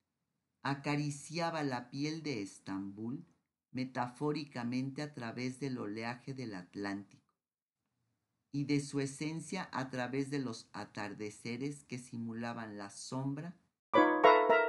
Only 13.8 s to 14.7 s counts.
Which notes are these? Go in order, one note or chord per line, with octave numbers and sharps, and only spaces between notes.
D#4 F4 B4 C#5 B5 D6
A4 B4 E5 F5 A#5 C#6
A#4 E5 A#5